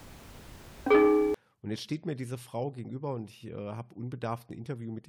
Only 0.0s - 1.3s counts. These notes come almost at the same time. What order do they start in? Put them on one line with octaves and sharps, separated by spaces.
C#4 G#4 D#4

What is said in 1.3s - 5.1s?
Und jetzt steht mir diese Frau gegenüber und ich äh, habe unbedarft ein Interview mit